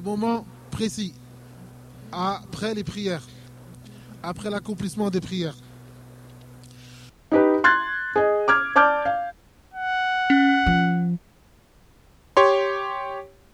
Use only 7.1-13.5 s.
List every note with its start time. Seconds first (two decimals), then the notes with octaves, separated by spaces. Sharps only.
7.32 D#4 G4 B4
7.64 C6 F#6 G#6 A6
8.16 G#4 D#5
8.48 D6 F6 G#6
8.76 D5 A5 D6 F6 G6
9.05 F5
9.74 F#5
10.30 C#4
10.66 F3
12.37 G4 C#5 C6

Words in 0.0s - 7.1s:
moments précis, après les prières, après l'accomplissement des prières.